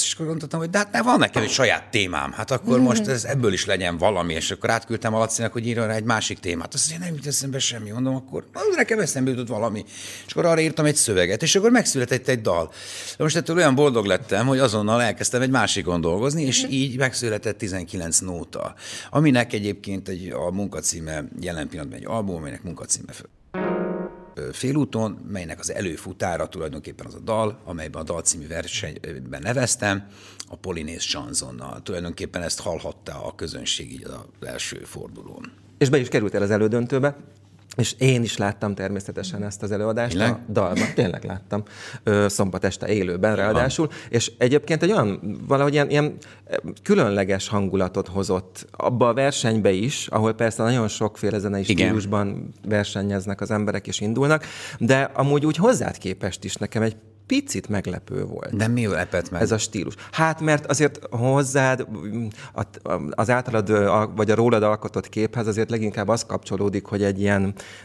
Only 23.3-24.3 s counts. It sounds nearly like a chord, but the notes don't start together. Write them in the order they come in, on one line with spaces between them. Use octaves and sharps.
F#3 D#4 G#3 F3 A#4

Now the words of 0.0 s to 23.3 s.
És akkor gondoltam, hogy de hát van nekem egy saját témám, hát akkor most ez, ebből is legyen valami, és akkor átküldtem a Lacinak, hogy írjon rá egy másik témát. Azt mondja, nem jut eszembe semmi, mondom, akkor nekem eszembe jutott valami. És akkor arra írtam egy szöveget, és akkor megszületett egy dal. De most ettől olyan boldog lettem, hogy azonnal elkezdtem egy másikon dolgozni, és így megszületett 19 nóta, aminek egyébként egy, a munkacíme jelen pillanatban egy album, amelynek munkacíme